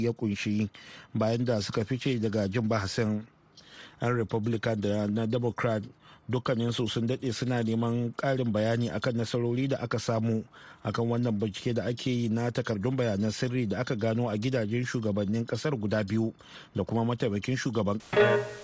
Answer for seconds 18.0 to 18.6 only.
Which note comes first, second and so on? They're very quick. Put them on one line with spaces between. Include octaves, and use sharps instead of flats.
F#3 G#3 A#2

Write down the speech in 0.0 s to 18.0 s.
ya ƙunshi bayan da suka fice daga jin bahasin 'yan republican da na democrat dukkaninsu sun daɗe suna neman ƙarin bayani akan nasarori da aka samu akan wannan bincike da ake yi na takardun bayanan sirri da aka gano a gidajen shugabannin ƙasar guda biyu da kuma mataimakin shugaban